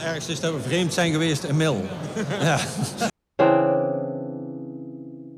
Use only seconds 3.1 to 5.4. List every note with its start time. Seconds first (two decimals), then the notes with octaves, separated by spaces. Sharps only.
3.39 C#3 E3 C4 D4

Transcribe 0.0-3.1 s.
ergste is dat we vreemd zijn geweest in Mil. ja.